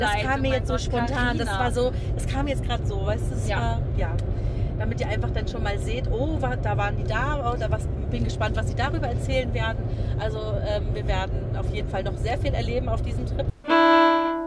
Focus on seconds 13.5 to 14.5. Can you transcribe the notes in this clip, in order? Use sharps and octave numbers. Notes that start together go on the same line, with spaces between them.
D4 E4